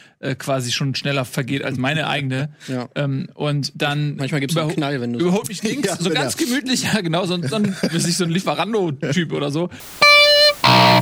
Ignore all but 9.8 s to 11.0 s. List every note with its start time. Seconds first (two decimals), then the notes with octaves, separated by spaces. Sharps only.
10.02 D5
10.64 B1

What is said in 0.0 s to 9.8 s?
äh, quasi schon schneller vergeht als meine eigene. Ja. Ähm, und dann Manchmal gibt's einen Knall, wenn du so- überholt mich links, Ja, so ganz er- gemütlich, ja genau, so, ein, weiß ich, so ein Lieferando-Typ oder so.